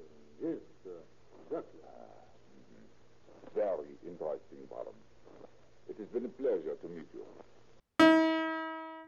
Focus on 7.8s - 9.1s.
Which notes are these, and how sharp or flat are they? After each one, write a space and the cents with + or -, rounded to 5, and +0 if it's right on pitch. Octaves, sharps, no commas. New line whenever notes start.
E4 -45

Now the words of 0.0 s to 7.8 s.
Yes, uh, exactly. Very interesting, Baron. It has been a pleasure to meet you.